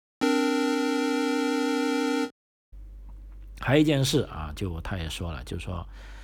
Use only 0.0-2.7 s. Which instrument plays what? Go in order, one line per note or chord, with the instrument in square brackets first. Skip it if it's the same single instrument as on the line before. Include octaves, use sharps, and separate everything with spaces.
[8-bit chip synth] C4 D4 A#4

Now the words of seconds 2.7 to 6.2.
还有一件事啊，就他也说了，就是说。